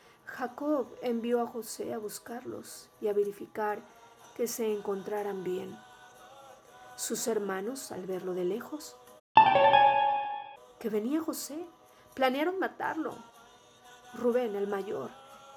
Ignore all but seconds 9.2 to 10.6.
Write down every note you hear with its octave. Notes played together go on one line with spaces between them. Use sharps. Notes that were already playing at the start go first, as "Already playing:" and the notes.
A5
G5
C#5
A5
G#5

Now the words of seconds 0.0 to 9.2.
Jacob envió a José a buscarlos y a verificar que se encontraran bien. Sus hermanos, al verlo de lejos,